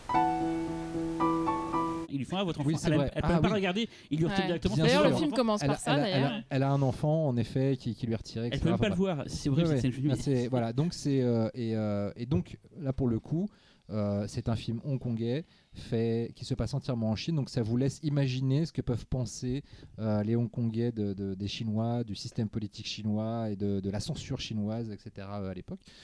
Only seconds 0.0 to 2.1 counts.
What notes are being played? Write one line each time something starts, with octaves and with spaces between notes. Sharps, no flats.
B5
E3 F#5 A5
E3
E3
E3
E3 B5 D6
E3 A5 C#6
E3 B5 D6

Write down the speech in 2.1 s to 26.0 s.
Ils lui font ah votre enfant. Oui, c'est elle, vrai. elle peut Ah pas oui. regarder. Il lui retire Ouais. directement. D'ailleurs, le film commence Elle, par ça, elle a- elle a- d'ailleurs. elle a un enfant, en effet, qui, qui lui est retiré. Elle etc. peut même pas Enfin, le voir. C'est horrible Ouais, cette ouais. Bah, c'est- voilà, donc c'est euh, et, euh, et donc là pour le coup, euh, c'est un film hongkongais fait qui se passe entièrement en Chine, donc ça vous laisse imaginer ce que peuvent penser euh, les Hongkongais de, de- des Chinois, du système politique chinois et de, la censure chinoise, etc. euh, à l'époque.